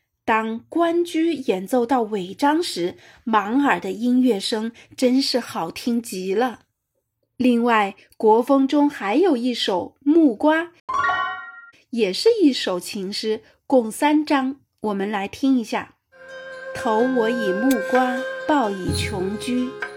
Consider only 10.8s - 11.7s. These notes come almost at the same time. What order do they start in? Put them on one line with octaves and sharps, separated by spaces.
C6 C#6 F6 A#6 F#5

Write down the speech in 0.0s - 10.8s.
当关雎演奏到尾章时，满耳的音乐声真是好听极了。另外，国风中还有一首《木瓜》，